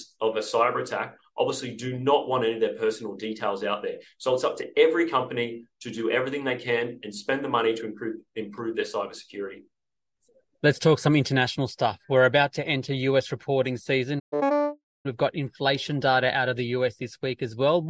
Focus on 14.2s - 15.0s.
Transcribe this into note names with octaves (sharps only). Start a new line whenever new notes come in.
D3
C#4
D4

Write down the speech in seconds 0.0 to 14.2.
of a cyber attack obviously do not want any of their personal details out there. So it's up to every company to do everything they can and spend the money to improve improve their cybersecurity. Let's talk some international stuff. We're about to enter US reporting season.